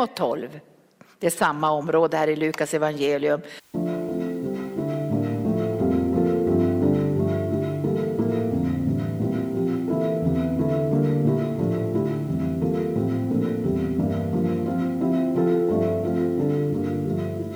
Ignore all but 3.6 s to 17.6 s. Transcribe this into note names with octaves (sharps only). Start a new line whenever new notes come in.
F3 A3 D4
F3 C4 E4 A4
C3 G3 C4
D3 A3 E4 A4
A2 G3 A#3 D4
A2 F3 A3 E4 A4
F2 C3 G3 A#3 F4
F3 A#3 F4 A4
G2 F3 A3 C4
D3 G3 D4 A4
G2 F3 A3
D3 A3 E4 G4
E3 G3 A#3 E4 A4
A2 F3 A#3 E4 A4
F2 D3 F3 C4
A2 E3 G3 D4
A#2 G3 C4 E4
F3 C4 G4
E3 A#3 E4 A4
E2 C3 E3
D3 A3 E4 A4
D3 G3 A#3
A#2 A3 E4 G4
A2 F3 A3 D4 G4
D3 A3 E4 G4
F2 E3 G3
E3 G3 A#3 F4 A4
A2 F3 C4 G4
A#2 F3 A#3 D4 A4
E2 C3 E3 G3
G2 E3 A#3 D4
G2 F3 A#3
F3 C4 F4
F3 C4 E4 G4
C3 F3 C4 F4 A4
G2 F3 A3 D4 A4
F3 C4 F4 A4
D3 G3 D4 F4 A4
G2 D3 G3 A#3 F4
G2 F3 A3
E4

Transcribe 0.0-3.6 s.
och 12. Det är samma område här i Lukas evangelium.